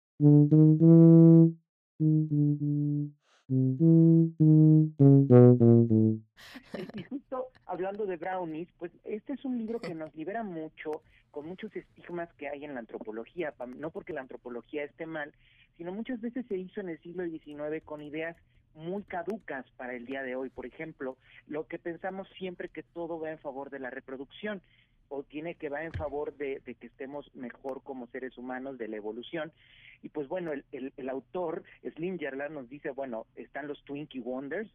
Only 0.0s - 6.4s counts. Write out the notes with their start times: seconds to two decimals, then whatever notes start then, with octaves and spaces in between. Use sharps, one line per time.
0.21 D3
0.51 D#3
0.81 E3
2.00 D#3
2.31 D3
2.60 D3
3.50 C3
3.80 E3
4.40 D#3
5.00 C#3
5.30 B2
5.60 A#2
5.90 A2